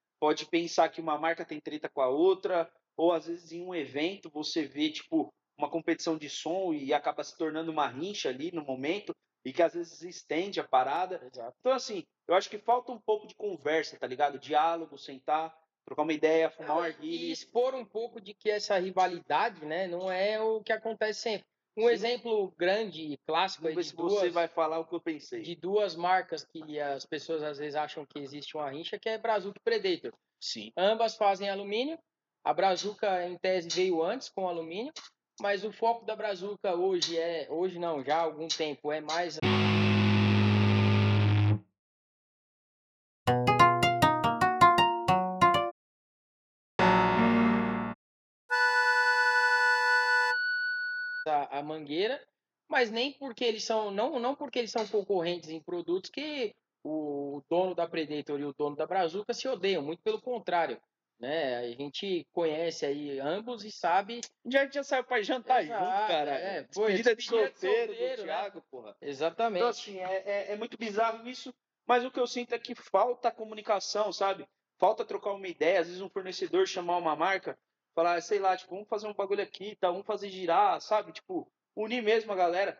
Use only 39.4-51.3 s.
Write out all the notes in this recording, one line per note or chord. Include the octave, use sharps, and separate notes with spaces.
G#2 F#4
B2
G#4
F4
F5
D#4
A#3
F#4
F4
A#5
F#3
F4
D5
A#1 F#3 A5
G3 A#3
B4 A5 F#6